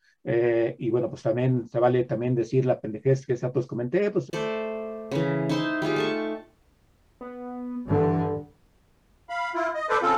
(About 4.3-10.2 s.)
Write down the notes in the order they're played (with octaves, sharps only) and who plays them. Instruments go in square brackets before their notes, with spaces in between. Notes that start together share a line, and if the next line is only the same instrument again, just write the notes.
[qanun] A3 C5 D5
C#3 E3
D#4 E4 C5 C6
G3 D#4 F4 G#4
A3 A5 C#6
[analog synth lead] B3
[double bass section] G2 D3 [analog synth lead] E3
[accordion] F5 B5
E4 F4
D#5
A4 B4 C5 D5
C#3 C4 F4 A4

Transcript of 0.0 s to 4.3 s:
Eh, y bueno, pues también se vale también decir la pendejez que pues comenté, pues